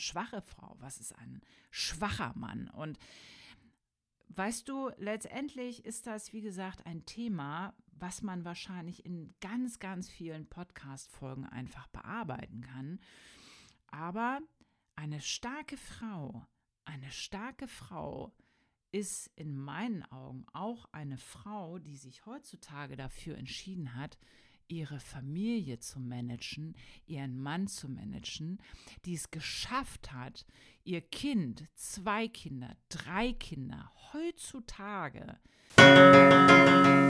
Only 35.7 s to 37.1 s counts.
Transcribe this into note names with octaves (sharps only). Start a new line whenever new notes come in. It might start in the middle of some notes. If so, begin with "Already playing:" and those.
C#3 F#4
F#3
C#3
F#3
C#3 F4
F#3
C#3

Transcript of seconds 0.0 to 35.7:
schwache Frau, was ist ein schwacher Mann. Und weißt du, letztendlich ist das, wie gesagt, ein Thema, was man wahrscheinlich in ganz, ganz vielen Podcast-Folgen einfach bearbeiten kann. Aber eine starke Frau, eine starke Frau ist in meinen Augen auch eine Frau, die sich heutzutage dafür entschieden hat, ihre Familie zu managen, ihren Mann zu managen, die es geschafft hat, ihr Kind, zwei Kinder, drei Kinder heutzutage